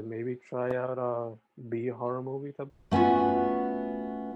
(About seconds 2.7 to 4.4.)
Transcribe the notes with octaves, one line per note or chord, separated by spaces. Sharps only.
A3 B3 C#4 F4 F#4